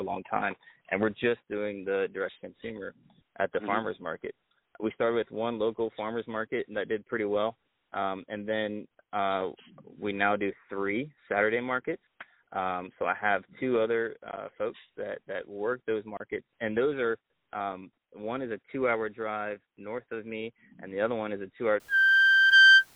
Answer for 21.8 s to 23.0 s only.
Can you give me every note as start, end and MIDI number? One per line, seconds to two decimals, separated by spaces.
21.91 22.48 91
22.51 22.78 91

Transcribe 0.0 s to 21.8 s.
long time, and we're just doing the direct consumer at the mm-hmm. farmers market. We started with one local farmers market and that did pretty well, um, and then uh, we now do three Saturday markets. Um, so I have two other uh, folks that that work those markets, and those are um, one is a two-hour drive north of me, and the other one is a two-hour